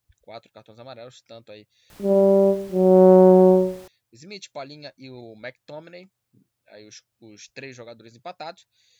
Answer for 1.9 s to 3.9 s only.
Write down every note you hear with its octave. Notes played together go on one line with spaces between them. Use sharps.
G3
F#3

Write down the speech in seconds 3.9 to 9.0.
Smith, Palhinha e o McTominay aí os, os três jogadores empatados.